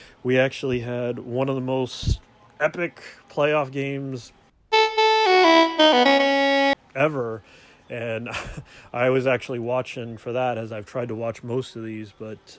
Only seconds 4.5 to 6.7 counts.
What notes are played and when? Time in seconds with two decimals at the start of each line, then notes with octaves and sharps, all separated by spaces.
4.73 A4
4.97 A4
5.26 F#4
5.44 E4
5.79 D#4
5.93 B3
6.05 C#4
6.19 C#4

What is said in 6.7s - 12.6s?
ever. And I was actually watching for that as I've tried to watch most of these, but.